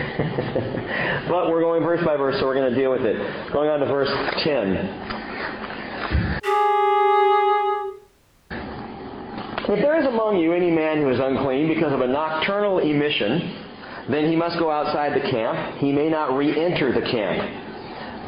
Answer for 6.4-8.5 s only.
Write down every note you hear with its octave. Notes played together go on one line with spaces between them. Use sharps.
G4 G#4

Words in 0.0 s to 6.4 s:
but we're going verse by verse, so we're going to deal with it. Going on to verse 10.